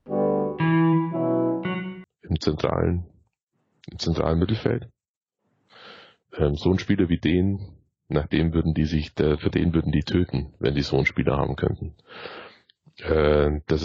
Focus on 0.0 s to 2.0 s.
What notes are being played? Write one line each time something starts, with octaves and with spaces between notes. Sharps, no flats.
D2 D3 G3 B3 F#4
E3
B2 F#3 C#4 E4
F#3